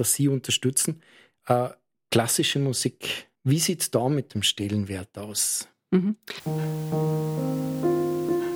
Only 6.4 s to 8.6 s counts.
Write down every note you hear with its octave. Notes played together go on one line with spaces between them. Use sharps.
D#3
D#3
C4
F4
F4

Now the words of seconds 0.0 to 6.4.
was Sie unterstützen, äh, klassische Musik. Wie sieht es da mit dem Stellenwert aus? Mhm.